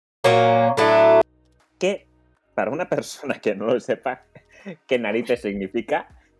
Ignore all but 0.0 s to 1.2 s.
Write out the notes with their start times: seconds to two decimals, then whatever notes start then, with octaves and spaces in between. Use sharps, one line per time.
0.24 A#2 F#3 A#3 C#4
0.77 A2 F#3 A3 D4